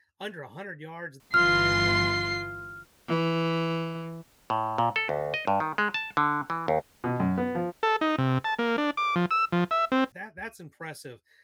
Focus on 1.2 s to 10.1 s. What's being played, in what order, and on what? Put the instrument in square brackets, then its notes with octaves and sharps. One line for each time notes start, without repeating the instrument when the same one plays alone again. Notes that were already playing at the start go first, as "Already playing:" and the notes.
[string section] G1 E3 C6 [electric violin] F4 C7 [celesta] F6
[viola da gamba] E3
[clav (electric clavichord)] A2
A#2
A4
D2
D#5
G2
D#3
G#3
A5
D3
E3
D#2
[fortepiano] B2
F#2
B3
F3
[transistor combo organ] A4
D#4
C3
A5
A#3
D4
D6
F3
E6
F3
E5
C4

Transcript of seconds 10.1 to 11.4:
That that's impressive.